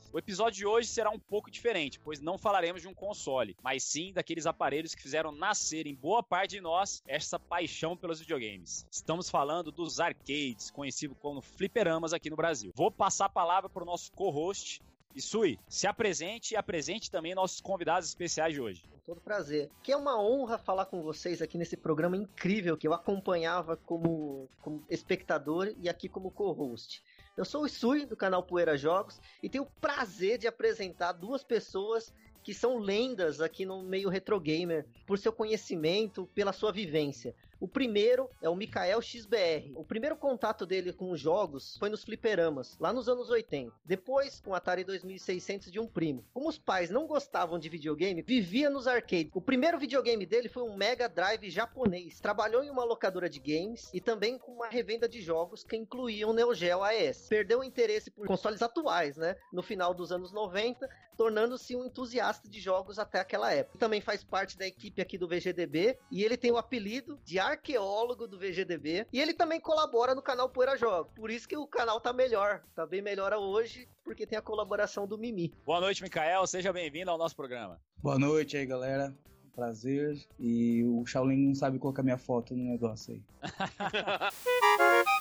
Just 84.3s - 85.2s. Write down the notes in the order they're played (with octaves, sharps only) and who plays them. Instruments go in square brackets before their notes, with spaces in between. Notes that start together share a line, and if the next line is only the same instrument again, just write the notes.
[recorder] B4
[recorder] G#4 [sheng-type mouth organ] A#5 B5 D6
[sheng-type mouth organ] F4 C#5 F5 [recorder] G#4
[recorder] A#4
[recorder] G5 [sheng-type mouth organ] D#6